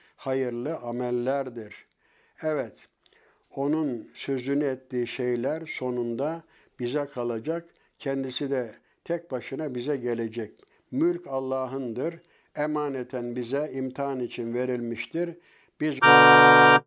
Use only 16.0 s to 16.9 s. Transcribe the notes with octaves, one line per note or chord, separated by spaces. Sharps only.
B2 D3 A#5 D6 F6 G6